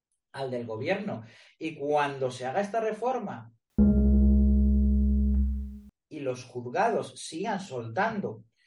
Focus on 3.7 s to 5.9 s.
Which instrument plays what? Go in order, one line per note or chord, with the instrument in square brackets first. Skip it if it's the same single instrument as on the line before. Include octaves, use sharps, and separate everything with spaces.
[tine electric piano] C2 G#3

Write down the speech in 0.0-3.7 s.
al del gobierno. Y cuando se haga esta reforma